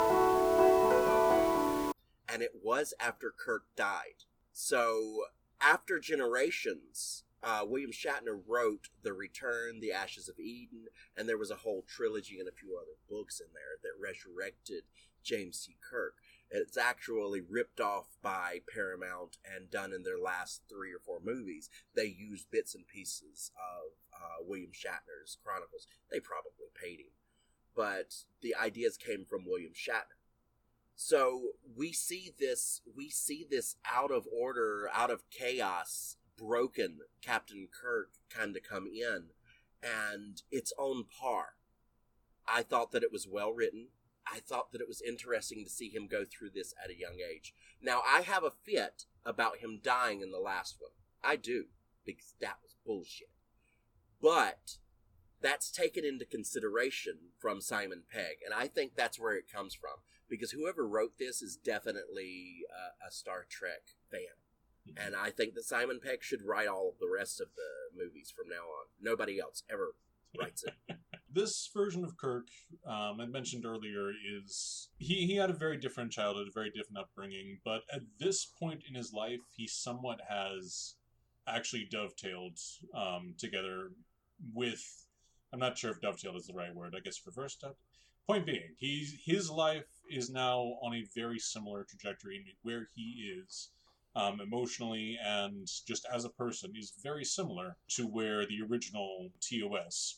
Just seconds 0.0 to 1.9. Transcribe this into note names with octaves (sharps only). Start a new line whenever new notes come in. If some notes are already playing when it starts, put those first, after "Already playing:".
Already playing: D4 E4 A4 B4 E5
A3 F#4
E4
E4 F#4
A3
B4
A3 D5
E4 F#5
D4